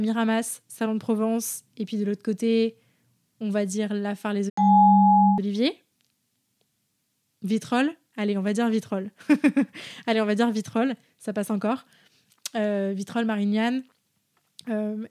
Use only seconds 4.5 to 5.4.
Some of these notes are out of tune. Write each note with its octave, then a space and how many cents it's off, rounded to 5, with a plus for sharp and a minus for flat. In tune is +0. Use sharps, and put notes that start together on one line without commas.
G3 +0 G#5 +10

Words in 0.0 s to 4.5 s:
Miramas, Salon de Provence et puis de l'autre côté, on va dire La les